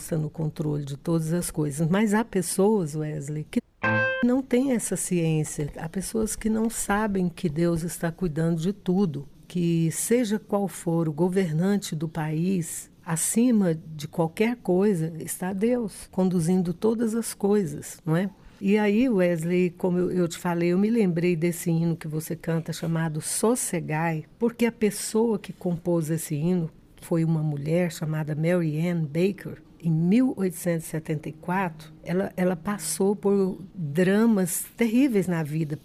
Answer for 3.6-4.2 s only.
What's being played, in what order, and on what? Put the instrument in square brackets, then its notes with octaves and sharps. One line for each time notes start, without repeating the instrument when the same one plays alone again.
[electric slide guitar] A2 C5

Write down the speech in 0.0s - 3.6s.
está no controle de todas as coisas, mas há pessoas, Wesley, que